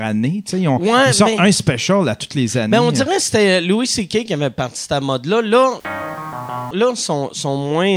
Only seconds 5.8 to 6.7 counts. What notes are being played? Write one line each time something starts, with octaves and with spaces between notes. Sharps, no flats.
G2 C#4 D#4
D#3
D#3
B2
B2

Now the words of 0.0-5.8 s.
année. Ils, ont, Ouais, ils sortent mais- un special à toutes les années. Ben, on dirait que c'était Louis C.K. qui avait parti cette mode-là. Là,